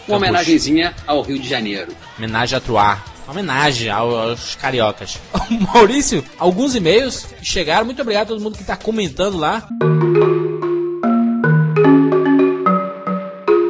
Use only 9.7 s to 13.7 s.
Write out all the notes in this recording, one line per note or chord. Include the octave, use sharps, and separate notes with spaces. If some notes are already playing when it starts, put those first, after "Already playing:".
Already playing: A#3
D#3 F#4
F4
G#4
F4 F#4
F4
A#3
D#3
G#4
C#4 F#4
F#4
C#4
F#4
F#3
F#3
F4 G#4